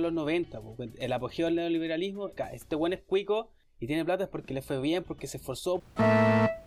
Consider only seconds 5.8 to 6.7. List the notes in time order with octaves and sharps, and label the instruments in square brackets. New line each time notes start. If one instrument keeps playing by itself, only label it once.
[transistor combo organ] A2 A3 A#3 [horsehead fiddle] E5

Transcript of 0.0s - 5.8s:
de los 90. po. El apogeo del neoliberalismo. Este buen es cuico y tiene plata es porque le fue bien, porque se esforzó,